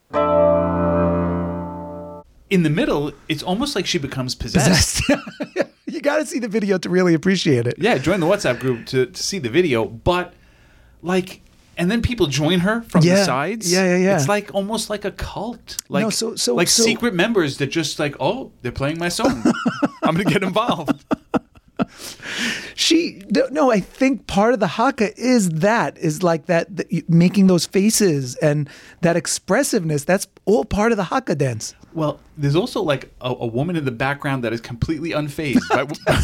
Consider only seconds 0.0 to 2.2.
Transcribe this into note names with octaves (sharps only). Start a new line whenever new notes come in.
F2 D3 D5 E5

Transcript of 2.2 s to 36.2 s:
in the middle, it's almost like she becomes possessed. you got to see the video to really appreciate it. Yeah, join the WhatsApp group to, to see the video, but like, and then people join her from Yeah. the sides. Yeah, yeah, yeah. It's like almost like a cult, like No, so- so- like so- secret members that just like, oh, they're playing my song. I'm gonna get involved. She no, I think part of the haka is that is like that, that making those faces and that expressiveness. That's all part of the haka dance. Well, there's also like a, a woman in the background that is completely unfazed by,